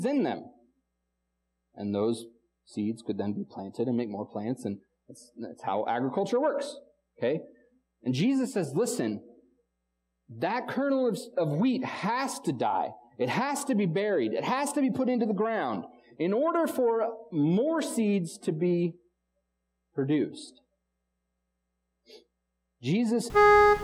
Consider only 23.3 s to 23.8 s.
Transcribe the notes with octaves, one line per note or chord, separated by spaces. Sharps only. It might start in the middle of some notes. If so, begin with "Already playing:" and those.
G#4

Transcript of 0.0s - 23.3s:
in them. And those seeds could then be planted and make more plants, and that's, that's how agriculture works. Okay? And Jesus says, listen, that kernel of, of wheat has to die. It has to be buried. It has to be put into the ground in order for more seeds to be produced. Jesus